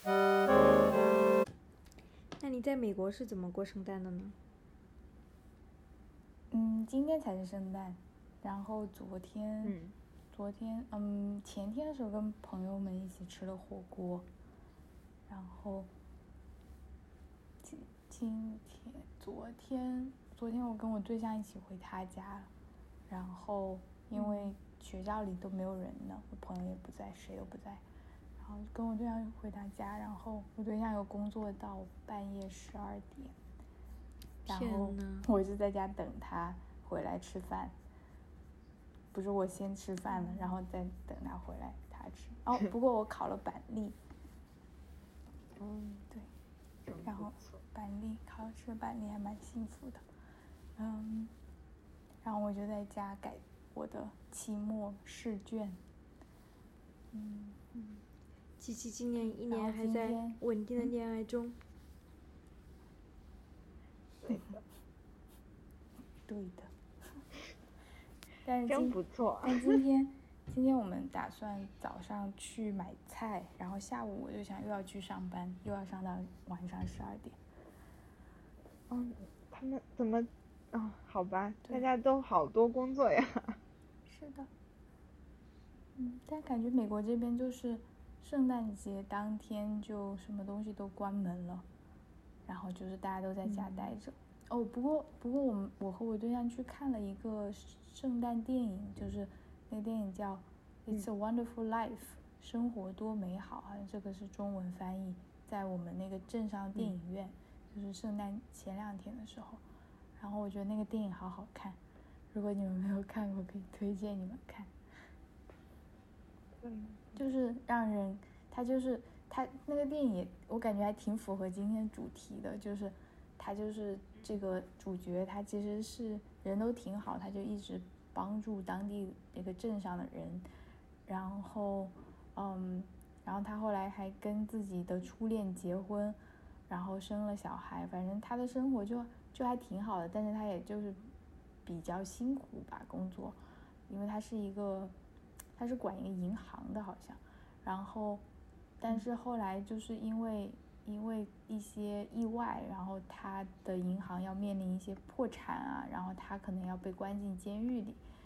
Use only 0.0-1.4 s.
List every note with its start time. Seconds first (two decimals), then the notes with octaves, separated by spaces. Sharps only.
0.06 G3 D#5 F#5
0.47 D#2 G#3 C4 C#5 D5
0.92 G3 A3 C5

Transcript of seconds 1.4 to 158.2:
那你在美国是怎么过圣诞的呢？嗯，今天才是圣诞，然后昨天，昨天，嗯，前天的时候跟朋友们一起吃了火锅，然后。今今天、昨天、昨天我跟我对象一起回他家了，然后因为学校里都没有人呢，我朋友也不在，谁都不在，然后跟我对象回他家，然后我对象又工作到半夜十二点，然后我就在家等他回来吃饭，不是我先吃饭了，然后再等他回来他吃。哦，不过我烤了板栗。嗯， 对。然后板栗烤吃板栗还蛮幸福的，嗯，然后我就在家改我的期末试卷，嗯嗯，琪琪今年一年还在稳定的恋爱中，对的，对的，但是真不错，但今天。今天我们打算早上去买菜，然后下午我就想又要去上班，又要上到晚上十二点。嗯，他们怎么？哦，好吧，大家都好多工作呀。是的。嗯，但感觉美国这边就是圣诞节当天就什么东西都关门了，然后就是大家都在家待着。哦，不过不过我们我和我对象去看了一个圣诞电影，就是。那电影叫《It's a Wonderful Life》，生活多美好，好像这个是中文翻译，在我们那个镇上电影院，就是圣诞前两天的时候，然后我觉得那个电影好好看，如果你们没有看过，可以推荐你们看。就是让人，他就是他那个电影，我感觉还挺符合今天主题的，就是他就是这个主角，他其实是人都挺好，他就一直。帮助当地那个镇上的人，然后，嗯，然后他后来还跟自己的初恋结婚，然后生了小孩，反正他的生活就就还挺好的，但是他也就是比较辛苦吧工作，因为他是一个，他是管一个银行的，好像，然后，但是后来就是因为。因为一些意外，然后他的银行要面临一些破产啊，然后他可能要被关进监狱里，